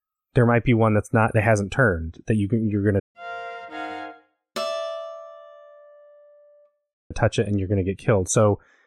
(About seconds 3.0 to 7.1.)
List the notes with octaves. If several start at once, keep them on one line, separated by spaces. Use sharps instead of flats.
A#4 C5 F5
D#4 A#4 C5 F5 F#5 G#5
D5 E5